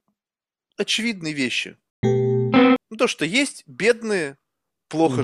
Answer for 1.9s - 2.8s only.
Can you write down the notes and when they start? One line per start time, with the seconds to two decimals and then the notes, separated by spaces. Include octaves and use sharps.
2.03 B2 A3 G4
2.54 B3 C4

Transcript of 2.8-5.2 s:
Ну, то, что есть бедные, плохо mm-hmm.